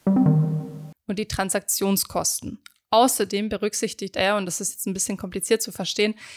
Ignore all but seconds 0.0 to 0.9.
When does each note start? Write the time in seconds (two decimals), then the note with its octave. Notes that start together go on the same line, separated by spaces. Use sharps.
0.07 G3
0.16 C4
0.26 D#3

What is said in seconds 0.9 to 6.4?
und die Transaktionskosten. Außerdem berücksichtigt er, und das ist jetzt ein bisschen kompliziert zu verstehen,